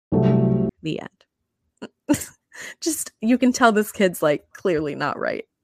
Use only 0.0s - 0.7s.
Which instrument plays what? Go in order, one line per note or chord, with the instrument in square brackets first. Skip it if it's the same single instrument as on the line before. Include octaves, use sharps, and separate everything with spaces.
[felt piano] C2 C3 F#3 A3